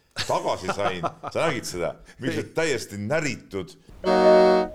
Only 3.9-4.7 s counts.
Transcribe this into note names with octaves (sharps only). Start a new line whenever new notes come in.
F#3 A#3 D#4 F#4 C#5
D#5